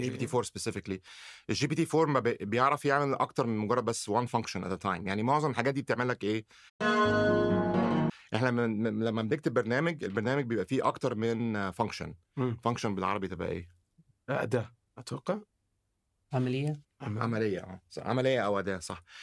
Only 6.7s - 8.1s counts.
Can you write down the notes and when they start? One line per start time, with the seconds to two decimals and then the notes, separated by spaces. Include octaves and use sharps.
6.80 G#3 A#3
7.04 G#1
7.27 F3
7.50 F#2
7.74 F#3 A#3
7.83 F3
7.91 D#3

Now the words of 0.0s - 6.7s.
GPT 4 specifically ال GPT 4 ما بي- بيعرف يعمل أكتر من مجرد بس one function at time يعني معظم الحاجات دي بتعمل لك إيه